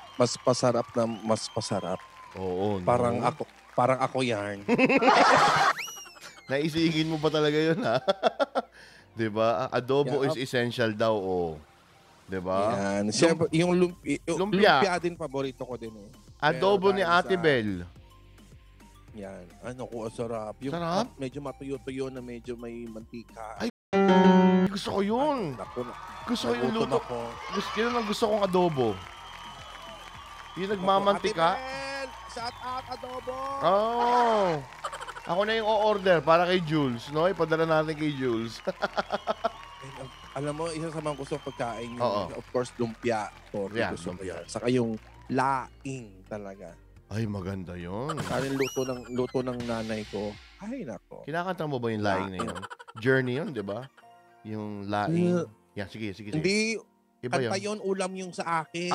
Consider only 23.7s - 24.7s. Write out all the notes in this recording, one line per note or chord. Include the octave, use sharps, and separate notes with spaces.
G3
F#3
F#3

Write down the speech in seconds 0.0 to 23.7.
mas pasarap na mas pasarap. Oo, no? Parang ako, parang ako yan. Naisingin mo pa talaga yun, ha? 'Di ba? Adobo Yeah. is essential daw, oh. 'Di ba? Yan. Siyempre, yung lumpi, yung Lumpia. lumpia. din paborito ko din eh. Adobo ni Ate sa- Bel. Yan. Ano ko, sarap. Yung Sarap? at medyo matuyo-tuyo na medyo may mantika. Ay,